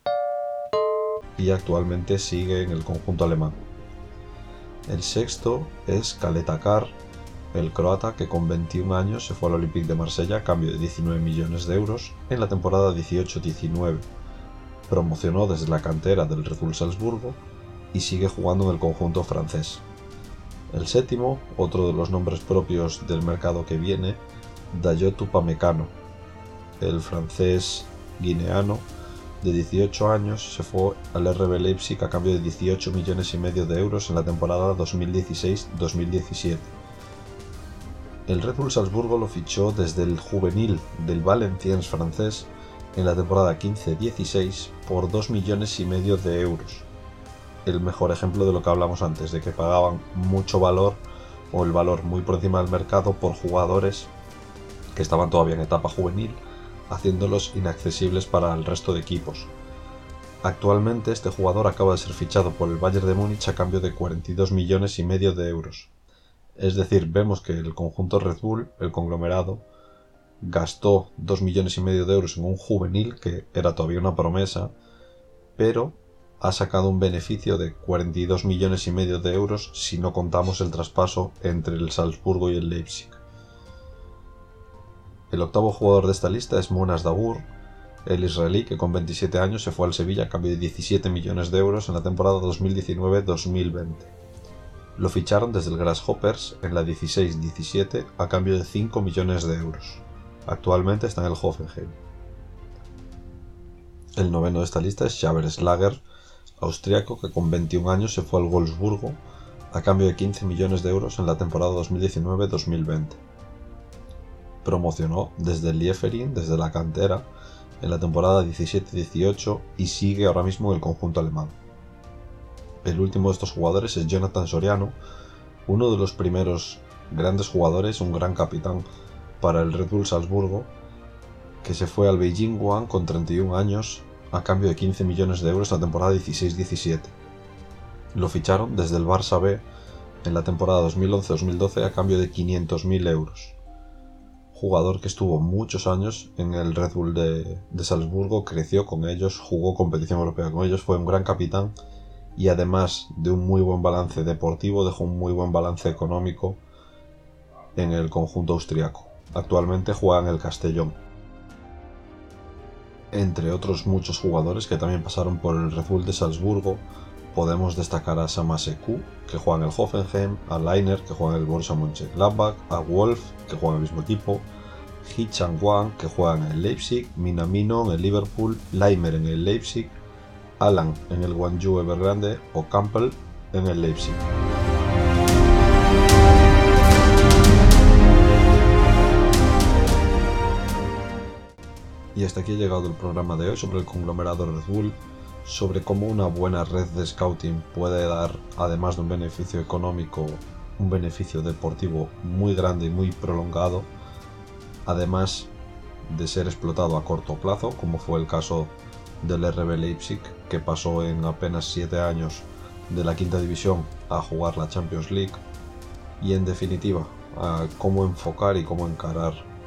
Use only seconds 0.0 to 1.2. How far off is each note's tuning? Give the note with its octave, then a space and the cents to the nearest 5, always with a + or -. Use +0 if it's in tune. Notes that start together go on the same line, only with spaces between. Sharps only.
D5 -10 F5 +25
A4 -15 D#5 +0 C6 +0